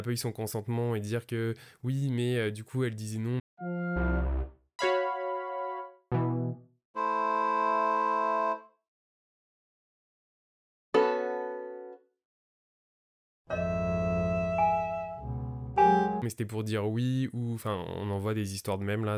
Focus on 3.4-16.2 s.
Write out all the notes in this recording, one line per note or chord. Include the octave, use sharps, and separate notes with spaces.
F3 F5
C2
F#4 C#5 F5 B5
B2 E3
A3 E4 C5
B3 C#4 F#4 A4 A5
G#1 F2 C#5 D#5 E5
G#5
C#2 B2
F#3 G#3 G4 A#4 G#5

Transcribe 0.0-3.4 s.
pas eu son consentement et dire que oui, mais euh, du coup elle disait non,